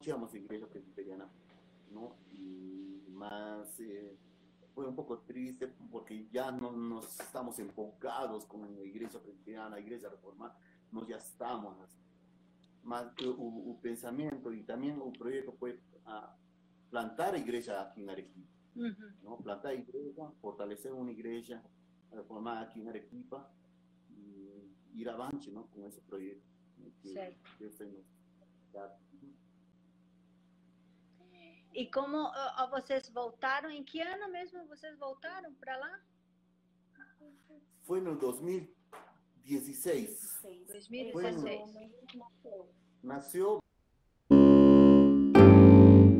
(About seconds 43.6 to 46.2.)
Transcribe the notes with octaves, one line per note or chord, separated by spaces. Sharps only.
C#2
A1 G2 G4